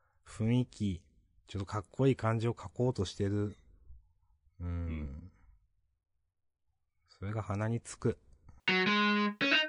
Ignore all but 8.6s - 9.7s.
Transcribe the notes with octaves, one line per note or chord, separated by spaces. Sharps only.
F#3
G#3
C#4
D#4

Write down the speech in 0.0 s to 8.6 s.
雰囲気、ちょっとかっこいい感じを描こうとしてる。うーん。うんそれが鼻につく、